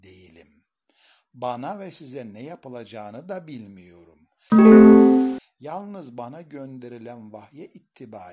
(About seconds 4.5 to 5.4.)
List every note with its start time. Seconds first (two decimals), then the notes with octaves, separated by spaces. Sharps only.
4.52 A3
4.59 G4
4.65 A4
4.72 C4